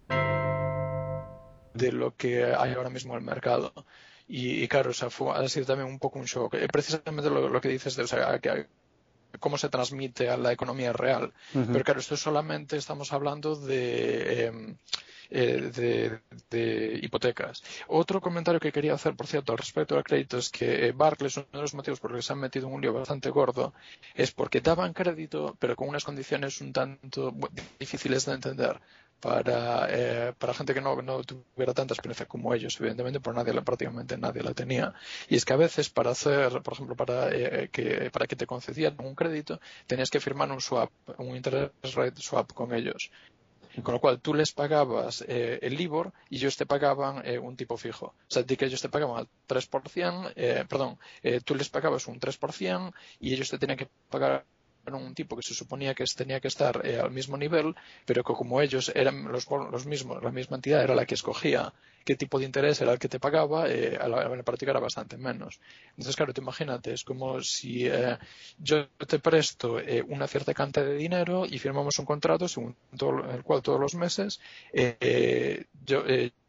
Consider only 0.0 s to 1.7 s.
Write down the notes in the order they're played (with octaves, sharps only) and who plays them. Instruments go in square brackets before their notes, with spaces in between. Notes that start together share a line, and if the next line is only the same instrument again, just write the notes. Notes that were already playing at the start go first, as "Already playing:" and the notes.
[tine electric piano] G1 C5 E5 A#5 C7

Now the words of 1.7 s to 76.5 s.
de lo que hay ahora mismo en el mercado. Y, y claro, o sea, fue, ha sido también un poco un shock. precisamente lo, lo que dices de, o sea, que cómo se transmite a la economía real. Uh -huh. Pero claro, esto solamente estamos hablando de, eh, eh, de, de, hipotecas. Otro comentario que quería hacer, por cierto, respecto al crédito es que Barclays, uno de los motivos por los que se han metido en un lío bastante gordo, es porque daban crédito, pero con unas condiciones un tanto difíciles de entender para, eh, para gente que no, no tuviera tanta experiencia como ellos, evidentemente, por nadie, prácticamente nadie la tenía. Y es que a veces para hacer, por ejemplo, para, eh, que, para que te concedieran un crédito, tenías que firmar un swap, un interest rate swap con ellos. Con lo cual tú les pagabas eh, el LIBOR y ellos te pagaban eh, un tipo fijo. O sea, que ellos te pagaban al 3%, eh, perdón, eh, tú les pagabas un 3% y ellos te tenían que pagar un tipo que se suponía que tenía que estar eh, al mismo nivel, pero que como ellos eran los, los, mismos, la misma entidad era la que escogía qué tipo de interés era el que te pagaba, eh, a, la, práctica era bastante menos. Entonces, claro, te imagínate, es como si eh, yo te presto eh, una cierta cantidad de dinero y firmamos un contrato según todo, el cual todos los meses eh, yo,